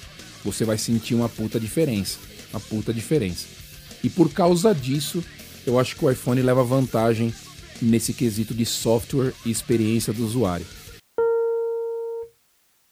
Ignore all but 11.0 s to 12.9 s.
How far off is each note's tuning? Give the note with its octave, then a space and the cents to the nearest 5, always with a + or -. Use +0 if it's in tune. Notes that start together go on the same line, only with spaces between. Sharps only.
A#4 -20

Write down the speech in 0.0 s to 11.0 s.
você vai sentir uma puta diferença, uma puta diferença. E por causa disso, eu acho que o iPhone leva vantagem nesse quesito de software e experiência do usuário